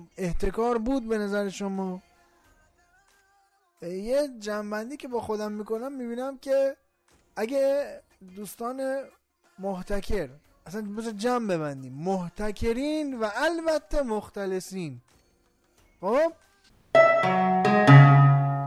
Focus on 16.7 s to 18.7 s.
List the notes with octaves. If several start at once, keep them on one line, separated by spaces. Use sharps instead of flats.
E5
F#3
G#3
C#3